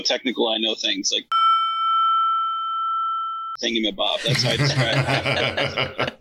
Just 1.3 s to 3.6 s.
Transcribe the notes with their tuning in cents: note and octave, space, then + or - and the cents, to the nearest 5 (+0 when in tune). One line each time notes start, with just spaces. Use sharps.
E6 +20